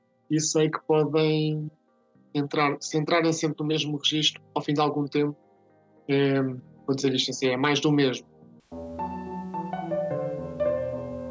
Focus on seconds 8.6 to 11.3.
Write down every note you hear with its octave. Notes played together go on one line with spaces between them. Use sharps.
E2
F#3 A5
F#3
E3 A5
F#5
E3
D5
D3 C5
E2
D5
B2 C5
E2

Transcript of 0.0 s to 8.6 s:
e sei que podem entrar, se entrarem sempre no mesmo registro, ao fim de algum tempo, é, vou dizer isto assim, é mais do mesmo.